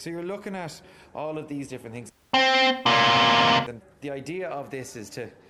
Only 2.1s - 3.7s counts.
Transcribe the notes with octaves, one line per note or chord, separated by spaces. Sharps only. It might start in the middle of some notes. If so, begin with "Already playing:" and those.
C4
C3 A#3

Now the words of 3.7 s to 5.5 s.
And the idea of this is to,